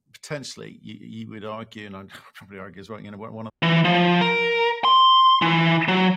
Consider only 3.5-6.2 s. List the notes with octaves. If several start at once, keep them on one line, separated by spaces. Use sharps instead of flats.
E3
F3
A#4
C6
E3
F#3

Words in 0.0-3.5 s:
potentially you, you, would argue, and I'd probably argue as well, you know, one of